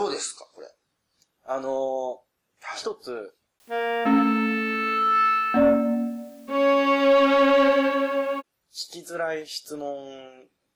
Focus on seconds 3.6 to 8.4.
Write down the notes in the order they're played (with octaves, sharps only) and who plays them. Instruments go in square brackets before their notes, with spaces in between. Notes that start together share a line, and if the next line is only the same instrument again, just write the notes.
[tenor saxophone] A#3
[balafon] A3 C#4 [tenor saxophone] A4
[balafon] A#3 C#4 D5
[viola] C#4 C#5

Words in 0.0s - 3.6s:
どうですかこれ？あのー一つ、